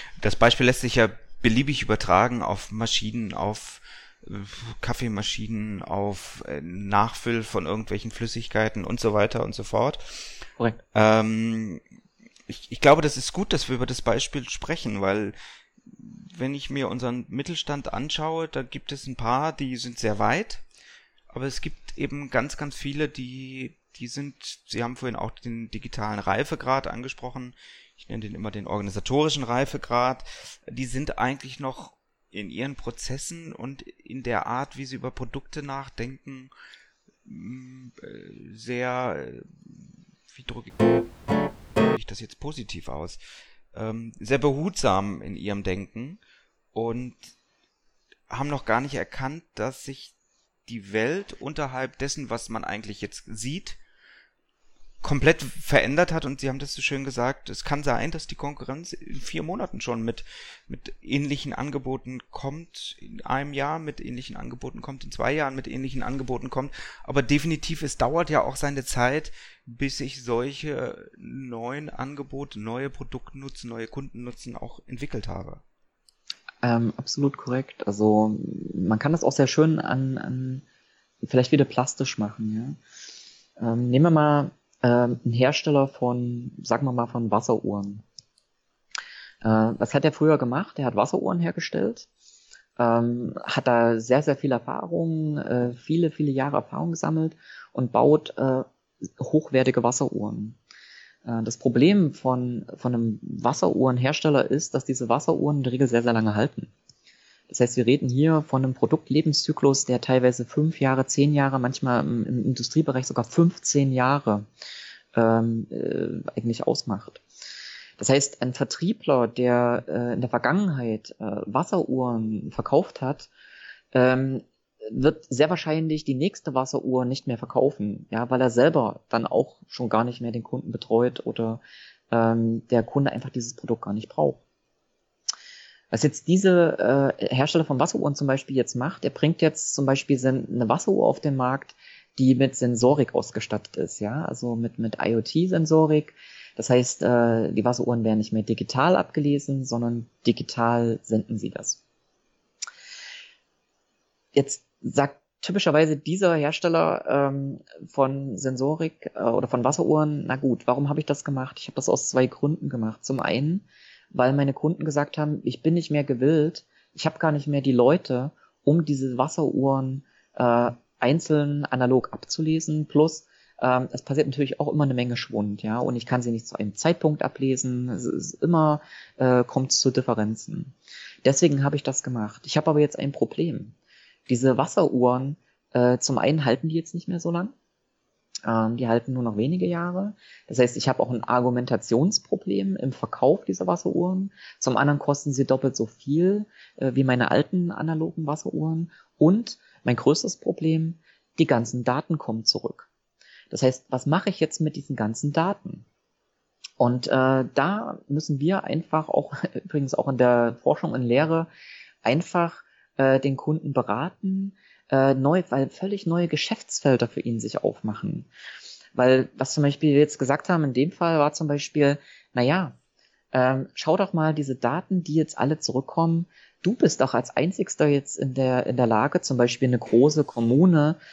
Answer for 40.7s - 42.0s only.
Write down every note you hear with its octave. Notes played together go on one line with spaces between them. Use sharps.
A#2 F3 A3 C4
C#3 F#3 A3 D4
C3 D#3 F#3 A3 C#5 D#5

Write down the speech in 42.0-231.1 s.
ich das jetzt positiv aus, ähm, sehr behutsam in ihrem Denken und haben noch gar nicht erkannt, dass sich die Welt unterhalb dessen, was man eigentlich jetzt sieht, komplett verändert hat und Sie haben das so schön gesagt, es kann sein, dass die Konkurrenz in vier Monaten schon mit, mit ähnlichen Angeboten kommt, in einem Jahr mit ähnlichen Angeboten kommt, in zwei Jahren mit ähnlichen Angeboten kommt, aber definitiv, es dauert ja auch seine Zeit, bis sich solche neuen Angebote, neue Produktnutzen, neue Kundennutzen auch entwickelt habe. Ähm, absolut korrekt. Also man kann das auch sehr schön an, an vielleicht wieder plastisch machen. Ja? Ähm, nehmen wir mal ähm, einen Hersteller von, sagen wir mal, von Wasseruhren. Äh, was hat er früher gemacht? Er hat Wasseruhren hergestellt, ähm, hat da sehr, sehr viel Erfahrung, äh, viele, viele Jahre Erfahrung gesammelt und baut äh, hochwertige Wasseruhren. Äh, das Problem von, von einem Wasseruhrenhersteller ist, dass diese Wasseruhren in der Regel sehr, sehr lange halten. Das heißt, wir reden hier von einem Produktlebenszyklus, der teilweise fünf Jahre, zehn Jahre, manchmal im, im Industriebereich sogar 15 Jahre ähm, äh, eigentlich ausmacht. Das heißt, ein Vertriebler, der äh, in der Vergangenheit äh, Wasseruhren verkauft hat, ähm, wird sehr wahrscheinlich die nächste Wasseruhr nicht mehr verkaufen, ja, weil er selber dann auch schon gar nicht mehr den Kunden betreut oder ähm, der Kunde einfach dieses Produkt gar nicht braucht. Was jetzt diese äh, Hersteller von Wasseruhren zum Beispiel jetzt macht, der bringt jetzt zum Beispiel eine Wasseruhr auf den Markt, die mit Sensorik ausgestattet ist, ja, also mit, mit IoT-Sensorik. Das heißt, äh, die Wasseruhren werden nicht mehr digital abgelesen, sondern digital senden sie das. Jetzt sagt typischerweise dieser Hersteller ähm, von Sensorik äh, oder von Wasseruhren, na gut, warum habe ich das gemacht? Ich habe das aus zwei Gründen gemacht. Zum einen, weil meine Kunden gesagt haben, ich bin nicht mehr gewillt, ich habe gar nicht mehr die Leute, um diese Wasseruhren äh, einzeln analog abzulesen. Plus, ähm, es passiert natürlich auch immer eine Menge Schwund, ja, und ich kann sie nicht zu einem Zeitpunkt ablesen. Es ist immer äh, kommt zu Differenzen. Deswegen habe ich das gemacht. Ich habe aber jetzt ein Problem. Diese Wasseruhren, äh, zum einen halten die jetzt nicht mehr so lang. Ähm, die halten nur noch wenige Jahre. Das heißt, ich habe auch ein Argumentationsproblem im Verkauf dieser Wasseruhren. Zum anderen kosten sie doppelt so viel äh, wie meine alten analogen Wasseruhren. Und mein größtes Problem, die ganzen Daten kommen zurück. Das heißt, was mache ich jetzt mit diesen ganzen Daten? Und äh, da müssen wir einfach auch, übrigens auch in der Forschung und Lehre, einfach äh, den Kunden beraten, äh, neu, weil völlig neue Geschäftsfelder für ihn sich aufmachen. Weil, was zum Beispiel wir jetzt gesagt haben, in dem Fall war zum Beispiel, naja, ähm, schau doch mal diese Daten, die jetzt alle zurückkommen. Du bist doch als einzigster jetzt in der, in der Lage, zum Beispiel eine große Kommune